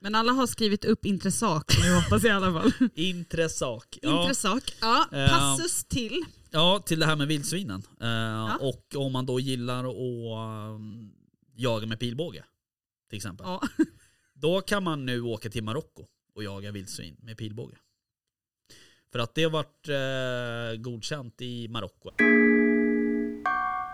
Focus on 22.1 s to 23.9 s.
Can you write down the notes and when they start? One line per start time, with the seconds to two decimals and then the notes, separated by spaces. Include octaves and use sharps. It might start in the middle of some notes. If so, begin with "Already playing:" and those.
22.19 A#3 D4 G#4 G#6 B6 D7
23.46 F#5 C#6 D6 G6